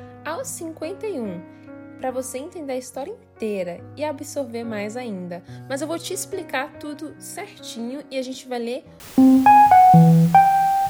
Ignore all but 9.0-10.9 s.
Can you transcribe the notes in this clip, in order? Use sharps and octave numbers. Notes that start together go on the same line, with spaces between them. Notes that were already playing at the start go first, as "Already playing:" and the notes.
C4
G#5
F#5
E3
G5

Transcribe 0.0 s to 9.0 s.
ao 51 para você entender a história inteira e absorver mais ainda. Mas eu vou te explicar tudo certinho e a gente vai ler